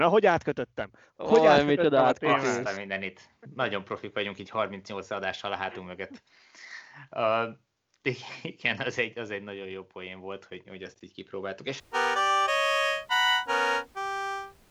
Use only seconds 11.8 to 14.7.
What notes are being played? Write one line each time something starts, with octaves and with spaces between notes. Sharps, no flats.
B3 G4 A#4
G4 D5
C#5 D#5
F#5 A#5 B5
B3 C#4 A#4
G4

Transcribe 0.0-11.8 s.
Na, hogy átkötöttem? Hogy oh, átkötöttem? Aztán mindenit. Nagyon profik vagyunk így 38 adással a hátunk mögött. Uh, igen, az egy, az egy nagyon jó poén volt, hogy, hogy azt így kipróbáltuk, és